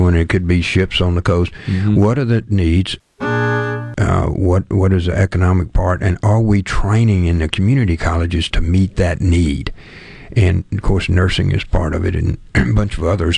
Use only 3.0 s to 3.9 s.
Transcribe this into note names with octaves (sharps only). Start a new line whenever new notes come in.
A#2 D4 G#4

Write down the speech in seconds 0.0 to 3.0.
one, it could be ships on the coast. What are the needs?